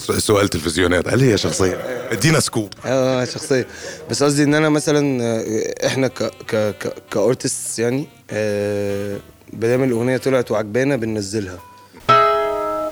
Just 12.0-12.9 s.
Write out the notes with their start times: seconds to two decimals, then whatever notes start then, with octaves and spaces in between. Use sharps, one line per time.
12.09 D#4 G#4 D#5 E5